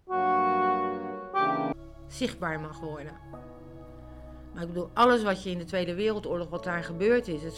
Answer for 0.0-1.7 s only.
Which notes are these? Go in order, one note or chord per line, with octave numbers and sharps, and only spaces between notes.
G2 F#3 A#3 F#4
C#3 E3 A#3 D4 G4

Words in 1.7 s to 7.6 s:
zichtbaar mag worden? Maar ik bedoel, alles wat je in de Tweede Wereldoorlog, wat daar gebeurd is, het